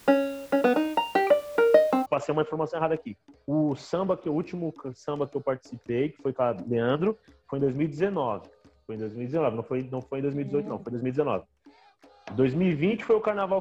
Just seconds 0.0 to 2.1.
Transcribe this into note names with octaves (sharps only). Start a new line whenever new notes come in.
C#4
C#4
B3
D#4
A#5
G4
D5
A#4
D#5
C4